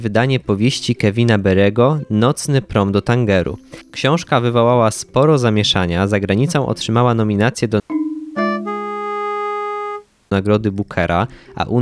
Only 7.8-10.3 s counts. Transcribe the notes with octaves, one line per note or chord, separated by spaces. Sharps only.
D4 D#4
G#3 F4 D5 E5
G#4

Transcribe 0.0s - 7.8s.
wydanie powieści Kevina Berego Nocny prom do Tangeru. Książka wywołała sporo zamieszania, za granicą otrzymała nominację do